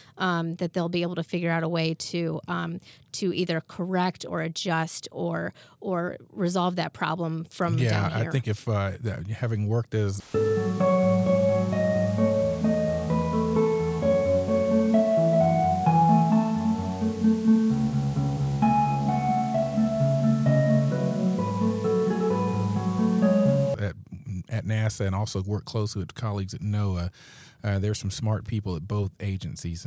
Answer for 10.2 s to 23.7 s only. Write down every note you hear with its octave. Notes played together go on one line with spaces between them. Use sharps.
G#2 A4
F#3
F#3 C#5
G#2
G#2 C#5
F#3
G#2 D#5
G#2
A3 C#5
E2
A3 D#5
E2
E2 B4
A3
A3 A4
E2
F#2 C#5
F#2
A3 C#5
A3
A3 E5
E3
E5
F#2 F#5
F#2
E3 G#5
A3
A3 A5
F#2
F#2
A3
A3
A3
C#2
C#2
C#2
C#2
A3 G#5
C#2
A3 F#5
A3
C#2 E5
A3
C#3
A3
C#3 D#5
A3
F#3 B4
F#3
G#2 B4
A3
F#3 A4
F#3 G#4
A4
G#2 B4
G#2
F#3
A3
G#3 C#5
C#3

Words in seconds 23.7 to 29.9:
at at NASA and also worked closely with colleagues at NOAA. Uh, there's some smart people at both agencies,